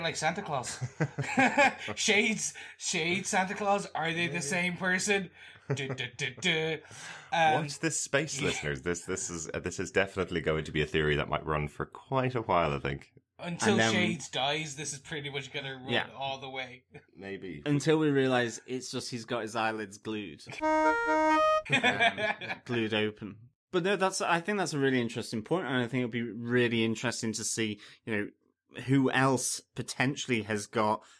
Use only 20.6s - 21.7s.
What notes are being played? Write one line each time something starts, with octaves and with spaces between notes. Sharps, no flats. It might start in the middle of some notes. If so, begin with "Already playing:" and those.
D#4
A#4
D#4
D#5